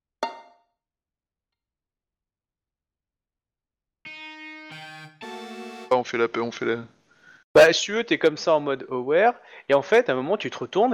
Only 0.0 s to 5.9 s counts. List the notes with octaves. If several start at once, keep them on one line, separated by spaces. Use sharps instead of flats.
F5 A#5
D#4
D#3 G5
A3 A#3 F#4 A5